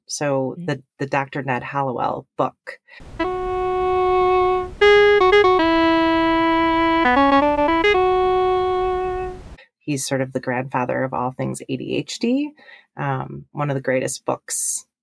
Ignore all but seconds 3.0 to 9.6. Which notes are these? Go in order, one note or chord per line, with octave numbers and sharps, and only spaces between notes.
E4
F#4
G#4
F#4
G#4
F#4
E4
B3
C#4
C#4
D4
D4
E4
G#4
F#4